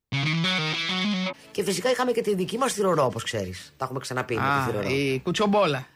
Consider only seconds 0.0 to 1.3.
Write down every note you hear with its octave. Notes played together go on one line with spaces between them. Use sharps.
C#3
D#3
E3
F#3
D#3
E3
F#3
G#3
F#3